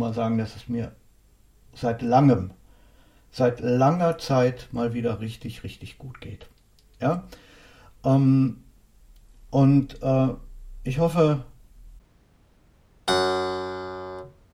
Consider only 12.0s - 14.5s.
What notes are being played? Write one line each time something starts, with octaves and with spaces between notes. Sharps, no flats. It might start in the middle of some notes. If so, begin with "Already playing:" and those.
F#2 F#5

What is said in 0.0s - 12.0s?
mal sagen, dass es mir seit langem, seit langer Zeit mal wieder richtig, richtig gut geht. Ja, ähm, und äh, ich hoffe,